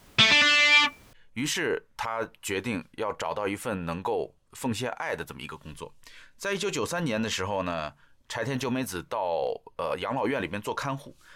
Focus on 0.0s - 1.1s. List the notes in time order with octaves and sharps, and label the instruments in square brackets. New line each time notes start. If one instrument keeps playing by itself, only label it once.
[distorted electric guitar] A3
D4
D4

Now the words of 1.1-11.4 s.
于是他决定要找到一份能够奉献爱的这么一个工作。在一九九三年的时候呢。柴田久美子到呃养老院里面做看护，